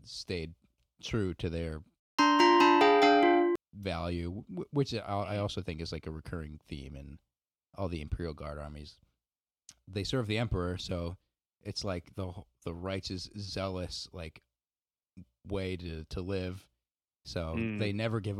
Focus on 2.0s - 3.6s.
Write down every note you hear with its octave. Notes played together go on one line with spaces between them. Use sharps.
D4 A#5 C6
F4 A#5 C6
D4 A5 B5
G#4 F5 G5
D4 F5 G5
F4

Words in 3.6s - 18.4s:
value, which I I also think is like a recurring theme in all the Imperial Guard armies. They serve the Emperor, so it's like the the righteous, zealous like way to to live. So Mm. they never give